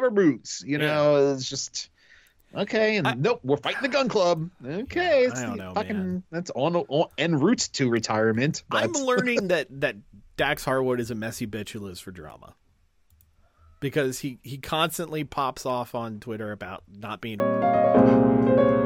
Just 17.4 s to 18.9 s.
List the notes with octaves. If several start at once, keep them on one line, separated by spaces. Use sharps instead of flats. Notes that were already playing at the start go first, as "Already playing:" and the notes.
Already playing: A#2 G3 C4 C#5 D#5
F5
D#5
C#5
C2 A#2 G#3 C4 C5
C5
C#5